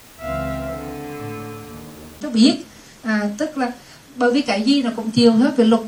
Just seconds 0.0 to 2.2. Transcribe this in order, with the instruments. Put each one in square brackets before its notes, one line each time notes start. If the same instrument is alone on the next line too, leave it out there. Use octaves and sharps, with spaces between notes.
[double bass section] C#2 E3 C4 [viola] E5 F5
[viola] D3
[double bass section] A2
D#2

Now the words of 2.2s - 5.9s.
cho biết. À, tức là bởi vì cái gì nó cũng chiều hết cái luật